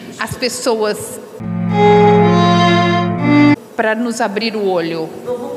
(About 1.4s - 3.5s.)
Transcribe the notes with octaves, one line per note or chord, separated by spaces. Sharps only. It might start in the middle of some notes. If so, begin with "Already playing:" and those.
Already playing: A2 F3
G#4
F4
B2 D4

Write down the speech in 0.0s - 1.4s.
as pessoas